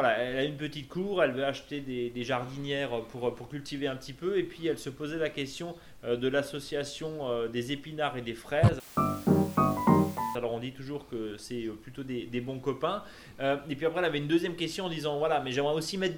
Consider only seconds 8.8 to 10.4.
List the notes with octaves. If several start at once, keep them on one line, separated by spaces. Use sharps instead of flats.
G1 D6 E6
F#2 D#3 G3
G1 C#6 D#6
B5
F#2 D#3 G3 A#5 C6
A5 B5